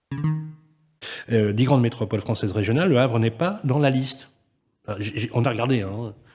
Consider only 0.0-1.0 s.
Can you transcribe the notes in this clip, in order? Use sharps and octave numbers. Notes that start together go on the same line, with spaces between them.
C#3
D3
D#3